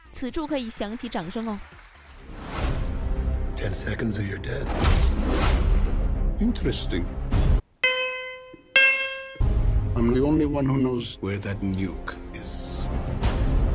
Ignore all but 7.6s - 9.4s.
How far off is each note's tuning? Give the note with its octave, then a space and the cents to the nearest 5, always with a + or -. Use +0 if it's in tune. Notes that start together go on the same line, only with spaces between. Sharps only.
C5 -40
C5 +35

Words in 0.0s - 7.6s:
此处可以响起掌声哦。Seconds or you're dead. Interesting.